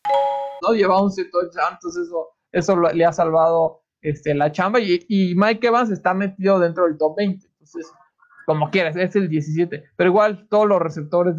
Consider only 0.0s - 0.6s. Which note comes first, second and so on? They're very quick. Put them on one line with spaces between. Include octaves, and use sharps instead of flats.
G#5 C#5 A#5